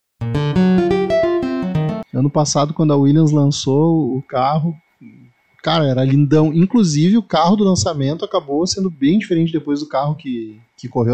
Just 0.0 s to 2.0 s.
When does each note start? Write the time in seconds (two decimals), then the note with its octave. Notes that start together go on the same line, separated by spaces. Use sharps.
0.21 A#2
0.35 D3
0.56 F#3
0.78 F4
0.91 G4
1.10 E5
1.23 F4
1.43 C4
1.62 F#3
1.75 D#3
1.89 A3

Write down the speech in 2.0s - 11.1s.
Ano passado, quando a Williams lançou o carro, cara, era lindão. Inclusive, o carro do lançamento acabou sendo bem diferente depois do carro que, que correu